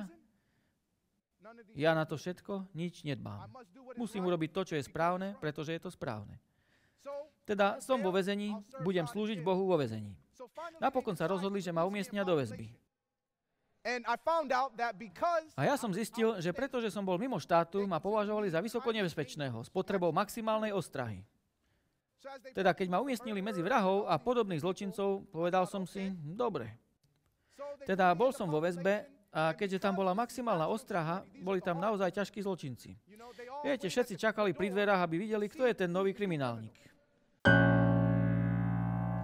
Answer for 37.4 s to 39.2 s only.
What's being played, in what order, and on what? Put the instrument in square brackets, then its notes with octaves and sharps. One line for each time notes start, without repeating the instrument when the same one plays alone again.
[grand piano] A#1 C#4 F#6 G6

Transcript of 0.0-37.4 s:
prison?" None of these Ja na to všetko nič nedbám. Musím urobiť to, čo je správne, pretože je to správne. Teda som vo väzení, budem slúžiť. Bohu vo väzení. Napokon sa rozhodli, že ma umiestnia do väzby. A ja som zistil, že pretože som bol mimo štátu, ma považovali za vysoko nebezpečného, s potrebou maximálnej ostrahy. Teda keď ma umiestnili medzi vrahov a podobných zločincov, povedal som si, dobre. Teda bol som vo väzbe a keďže tam bola maximálna ostraha, boli tam naozaj ťažkí zločinci. Viete, všetci čakali pri dverách, aby videli, kto je ten nový kriminálnik.